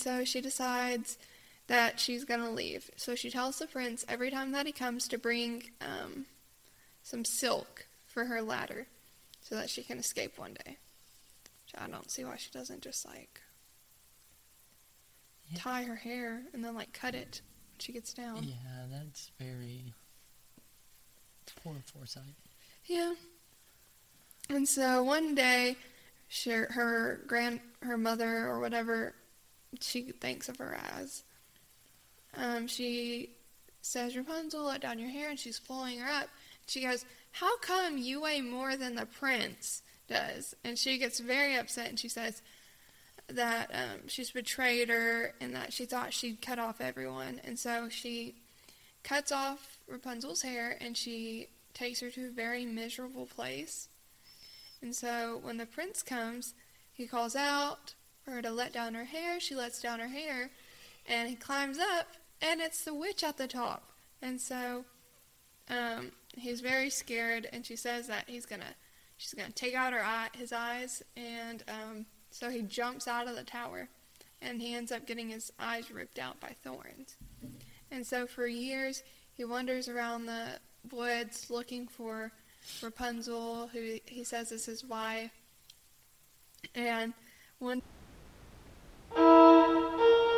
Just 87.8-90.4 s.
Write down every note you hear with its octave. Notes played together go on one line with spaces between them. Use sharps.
E4 A#4
A#4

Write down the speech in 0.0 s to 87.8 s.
so she decides that she's gonna leave. So she tells the prince every time that he comes to bring um, some silk for her ladder, so that she can escape one day. Which I don't see why she doesn't just like Yeah. tie her hair and then like cut it when she gets down. Yeah, that's very poor foresight. Yeah. And so one day, she, her grand, her mother or whatever she thinks of her as, um, she says, Rapunzel, let down your hair, and she's pulling her up. She goes, How come you weigh more than the prince does? And she gets very upset, and she says that um, she's betrayed her and that she thought she'd cut off everyone. And so she cuts off Rapunzel's hair and she takes her to a very miserable place. And so when the prince comes, he calls out for her to let down her hair. She lets down her hair and he climbs up and it's the witch at the top. And so um, he's very scared and she says that he's gonna she's gonna take out her eye, his eyes and um, so he jumps out of the tower and he ends up getting his eyes ripped out by thorns. And so for years he wanders around the woods looking for Rapunzel, who he says is his wife. And one